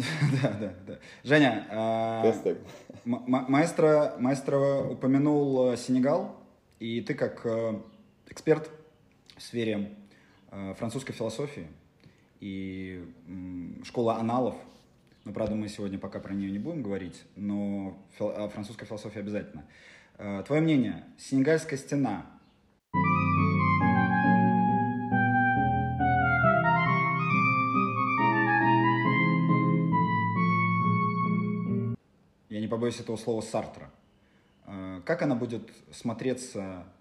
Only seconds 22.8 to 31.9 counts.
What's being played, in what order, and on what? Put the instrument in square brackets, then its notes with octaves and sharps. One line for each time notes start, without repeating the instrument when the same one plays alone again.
[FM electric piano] G2 D#3 F#3 A3 C4 [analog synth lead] B5
[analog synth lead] D6
D#6
D6
[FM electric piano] G2 D#3 F#3 A3 C4 [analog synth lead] C#6
[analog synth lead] C6
[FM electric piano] A#2 F#3 A#3 C#4 [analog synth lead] G#5
[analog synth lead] G5
G#5
[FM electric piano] A#2 F#3 A#3 C#4
A#2 G3 B3
[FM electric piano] A#2 G3 B3 [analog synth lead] G5
[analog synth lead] G5
[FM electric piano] E2 B2 G#3 C#4
[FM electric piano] E2 B2 G#3 C#4 [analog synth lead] F#5
[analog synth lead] F5
[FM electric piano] C3 E3 G3 [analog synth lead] E5
[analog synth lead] F5
A#5
C6
[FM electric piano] C3 E3 G3 [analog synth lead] C#6
[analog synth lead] D#6
[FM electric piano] A#2 G3 C4 [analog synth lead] D6
[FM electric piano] A#2 G3 C4 [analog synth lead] D#6
[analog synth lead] C#6
D6
[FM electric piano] B2 G#3 C#4 E4 [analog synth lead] A#5
[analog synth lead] A5
G#5
[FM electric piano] B2 G#3 C#4 E4 [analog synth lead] A#5
[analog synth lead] B5
[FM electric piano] C3 E3 G#3 C4 D#4 [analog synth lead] C6
[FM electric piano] C3 E3 G#3 C4 D#4 [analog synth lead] C6
[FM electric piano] A2 F3 A3 [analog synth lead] B5
[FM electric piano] A2 F3 A3 [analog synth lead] C#6
[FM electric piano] A#2 F3 G#3
A#2 F3 G#3
A#2 G3 A#3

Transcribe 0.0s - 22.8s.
Да, да, да. Женя, а, маэстро, маэстро упомянул э, Сенегал, и ты как э, эксперт в сфере э, французской философии и школа аналов, но, правда, мы сегодня пока про нее не будем говорить, но французская философия обязательно. Твое мнение, Сенегальская стена